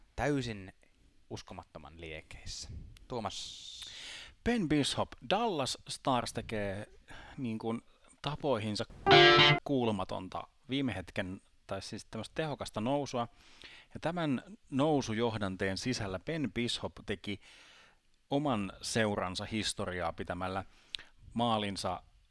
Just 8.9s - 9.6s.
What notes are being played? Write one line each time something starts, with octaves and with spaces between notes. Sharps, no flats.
G4
D3 F4
D3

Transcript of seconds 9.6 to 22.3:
kuulumatonta viime hetken, tai siis tämmöistä tehokasta nousua. Ja tämän nousujohdanteen sisällä Ben Bishop teki oman seuransa historiaa pitämällä maalinsa